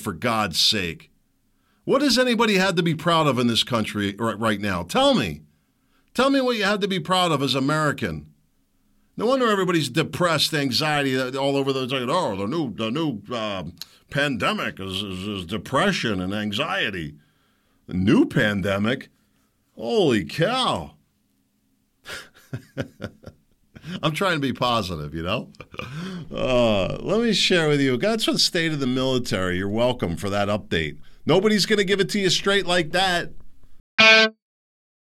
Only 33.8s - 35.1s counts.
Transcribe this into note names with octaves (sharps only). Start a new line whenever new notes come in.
A3